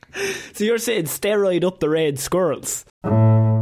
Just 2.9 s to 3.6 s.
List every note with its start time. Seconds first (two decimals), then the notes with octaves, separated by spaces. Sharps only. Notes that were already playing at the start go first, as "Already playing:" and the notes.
3.03 A2